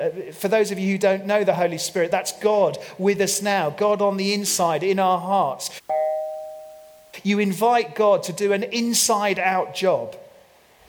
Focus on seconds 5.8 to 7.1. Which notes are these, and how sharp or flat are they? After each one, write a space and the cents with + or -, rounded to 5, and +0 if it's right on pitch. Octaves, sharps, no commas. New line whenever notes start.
D#5 +0 G5 -20